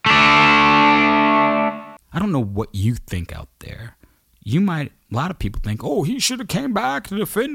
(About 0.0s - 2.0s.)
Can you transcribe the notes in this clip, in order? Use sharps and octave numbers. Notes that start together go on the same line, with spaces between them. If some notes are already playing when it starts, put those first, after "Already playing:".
A3 D4